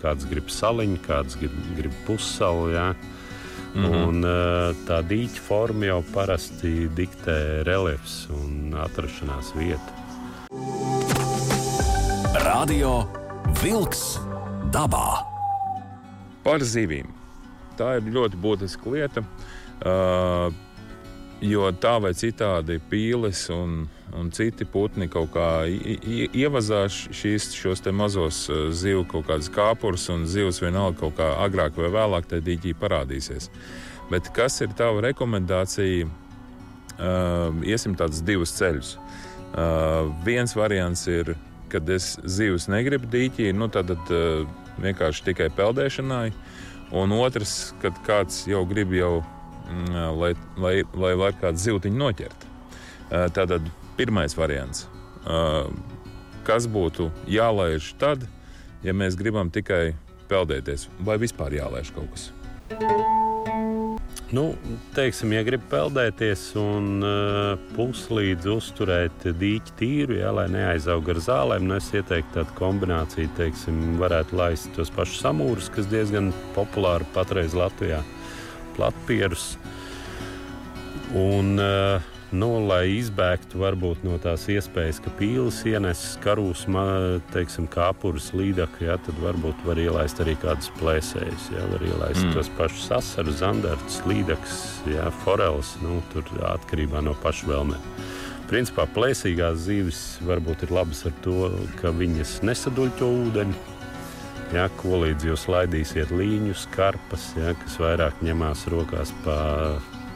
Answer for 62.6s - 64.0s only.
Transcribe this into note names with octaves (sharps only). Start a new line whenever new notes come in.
A3
A3
G#3
A3
A3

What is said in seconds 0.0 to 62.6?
Kāds grib saliņu, kāds grib, grib pussalu. Jā. Mm -hmm. un, eh, tā dīķa forma jau parasti diktē reliefs un atrašanās vieta. Radio Wolks dabā. Par zivīm. Tā ir ļoti būtiska lieta. Uh, jo tā vai citādi pīles un un citi putni kaut kā ievazās šīs, šos mazos uh, zivu kaut kādas kāpurus, un zivs vienalga kaut kā agrāk vai vēlāk tajā dīķī parādīsies. Bet kas ir tava rekomendācija? Uh, iesim tādus divus ceļus. Uh, viens variants ir, kad es zivs negribu dīķī, nu tad uh, vienkārši tikai peldēšanai, un otrs, kad kāds jau grib jau, lai, lai, lai var kādu zivtiņu noķert. Uh, tātad pirmais variants. Kas būtu jālaiž tad, ja mēs gribam tikai peldēties, vai vispār jālaiž kaut kas?